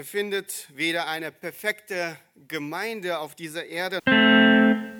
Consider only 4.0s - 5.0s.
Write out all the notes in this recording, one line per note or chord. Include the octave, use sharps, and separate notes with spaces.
A3 C4